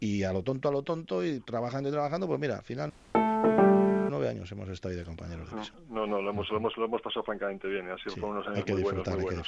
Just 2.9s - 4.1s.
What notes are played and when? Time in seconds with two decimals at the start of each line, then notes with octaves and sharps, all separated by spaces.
3.15 A3 A4
3.44 A3 A4
3.58 G3 G4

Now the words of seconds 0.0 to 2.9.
Y a lo tonto, a lo tonto, y trabajando y trabajando, pues mira, al final